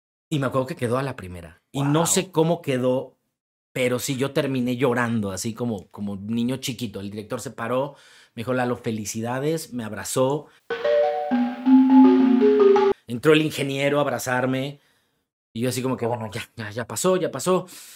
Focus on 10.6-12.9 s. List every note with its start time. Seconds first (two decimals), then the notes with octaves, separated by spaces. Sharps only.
10.70 A#4
10.84 D5
11.03 F#5
11.31 B3
11.66 C4
11.90 C4
12.04 F#4
12.20 A#3
12.41 G#4
12.60 G4
12.76 G#5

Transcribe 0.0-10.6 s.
Y me acuerdo que quedó a la primera. Y no sé cómo quedó, pero sí yo terminé llorando, así como, como niño chiquito. El director se paró, me dijo, Lalo, felicidades, me abrazó.